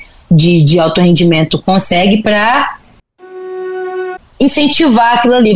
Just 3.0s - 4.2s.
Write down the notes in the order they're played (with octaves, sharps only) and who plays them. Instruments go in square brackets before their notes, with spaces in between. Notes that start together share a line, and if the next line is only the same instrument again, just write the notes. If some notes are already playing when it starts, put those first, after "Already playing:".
[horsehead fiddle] F#4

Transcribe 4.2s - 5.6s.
incentivar aquilo ali.